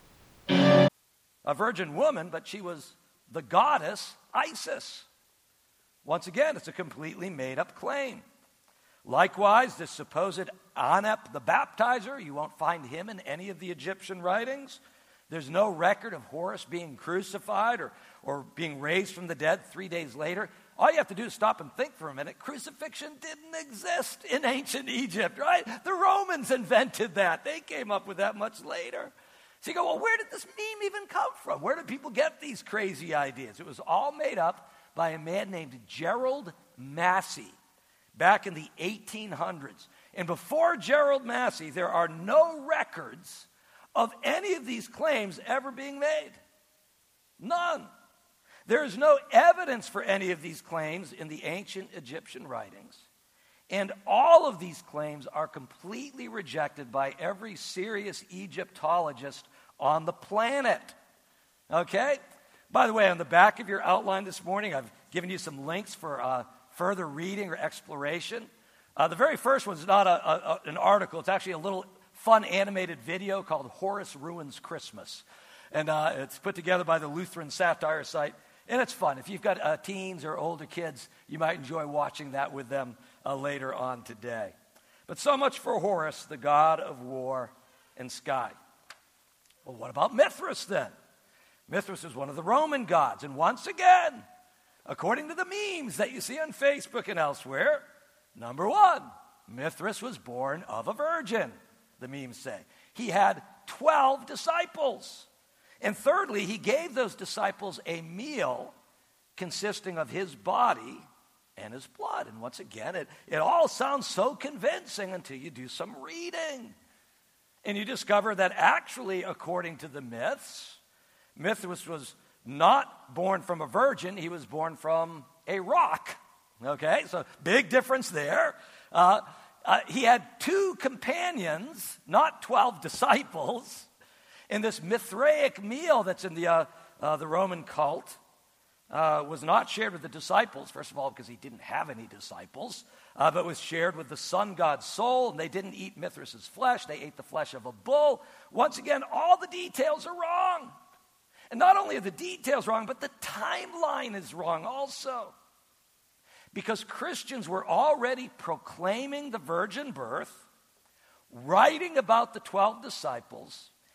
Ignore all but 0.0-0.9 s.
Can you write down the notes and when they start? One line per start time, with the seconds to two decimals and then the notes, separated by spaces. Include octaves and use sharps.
0.50 F2 C#3 F#3 D5